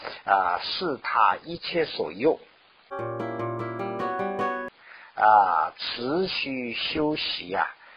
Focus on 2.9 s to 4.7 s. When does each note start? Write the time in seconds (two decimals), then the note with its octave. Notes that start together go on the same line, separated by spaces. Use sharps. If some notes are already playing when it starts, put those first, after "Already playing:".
Already playing: C#4 G4
2.99 A#2
3.19 A#3 E4
3.39 A#2
3.59 A#3 E4
3.79 G3
3.99 B3 F#4 C#5
4.19 G3
4.39 B3 F#4 C#5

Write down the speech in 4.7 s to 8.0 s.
啊，持续修习呀，